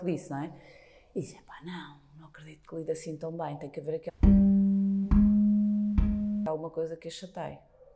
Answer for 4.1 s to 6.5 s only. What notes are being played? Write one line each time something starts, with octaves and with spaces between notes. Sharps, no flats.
G3
G#3
G#3